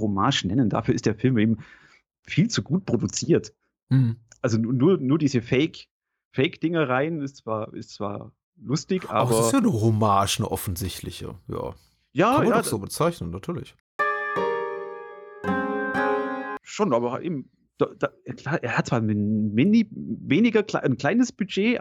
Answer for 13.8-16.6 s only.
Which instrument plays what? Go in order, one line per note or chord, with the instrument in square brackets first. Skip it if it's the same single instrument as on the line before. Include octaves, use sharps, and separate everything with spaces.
[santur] G#4 D5
[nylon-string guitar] G4 A#4 D5 [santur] C#6
[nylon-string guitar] G#3 C#4 G#4 [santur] C4 C5
[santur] G#3 C#4 G5 [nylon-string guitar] C4 G#4 A4